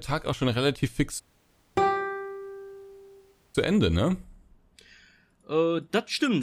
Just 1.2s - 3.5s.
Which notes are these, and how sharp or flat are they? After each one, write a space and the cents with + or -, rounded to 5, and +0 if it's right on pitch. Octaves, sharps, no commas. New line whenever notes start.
G4 +5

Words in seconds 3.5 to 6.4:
zu Ende, ne? Äh, das stimmt,